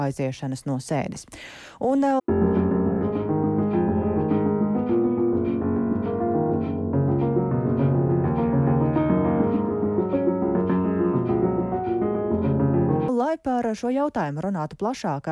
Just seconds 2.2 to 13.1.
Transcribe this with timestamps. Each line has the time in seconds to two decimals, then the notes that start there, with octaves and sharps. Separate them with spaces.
2.28 F1
2.42 F#2
2.57 F#2
2.71 F#2
2.86 G#1
3.01 G#3
3.15 G#2
3.29 D#3
3.43 G#2
3.58 G#3
3.73 F2
3.88 F1
4.02 G#3
4.16 D#3
4.31 G#2
4.46 G#2
4.61 G#3
4.75 B3
4.89 A#2
5.04 B3
5.18 A#2
5.32 F#1
5.47 F#1
5.61 F#1
5.76 F#1
5.91 G#2
6.06 A#3
6.20 F4
6.34 D#3
6.49 F#1
6.64 F#1
6.78 F#1
6.93 C#3
7.08 C#2
7.21 A#3
7.36 F#3
7.51 B2
7.65 F#1
7.79 C#3
7.94 F2
8.09 F2
8.24 D#2
8.38 A#3
8.53 C#3
8.67 D#2
8.81 D#4
8.96 D#4
9.10 F#2
9.25 A#3
9.40 G#2
9.54 G#2
9.68 G#3
9.83 G#2
9.98 F#3
10.13 C#4
10.27 F#3
10.42 C#2
10.55 F#2
10.70 F#2
10.84 G#3
10.99 F3
11.14 B2
11.29 C#2
11.42 F#3
11.58 F#3
11.72 F#4
11.86 A#2
12.02 G#3
12.15 G#3
12.31 F1
12.44 C#3
12.59 C#3
12.74 F2
12.89 D#3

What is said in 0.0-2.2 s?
aiziešanas no sēdes. Un, eh,